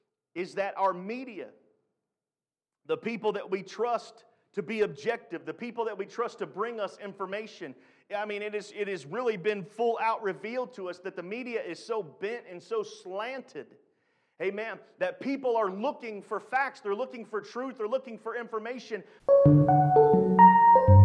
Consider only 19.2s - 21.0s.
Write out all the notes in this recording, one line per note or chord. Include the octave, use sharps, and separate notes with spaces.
C#5
D3
F#5
A4
F#3
A#5
C5
G2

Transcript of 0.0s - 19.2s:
is that our media, the people that we trust to be objective, the people that we trust to bring us information. I mean, it, is, it has really been full out revealed to us that the media is so bent and so slanted. Amen. That people are looking for facts, they're looking for truth, they're looking for information,